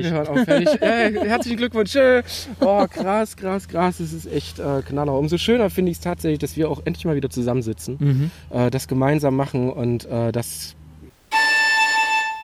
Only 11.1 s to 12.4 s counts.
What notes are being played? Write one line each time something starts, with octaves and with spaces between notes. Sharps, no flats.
A5